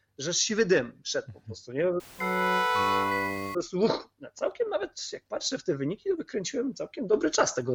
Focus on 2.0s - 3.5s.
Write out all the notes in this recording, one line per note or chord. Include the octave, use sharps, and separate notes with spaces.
F#3 A4 B4 F#5 C7
G2 C#6
B6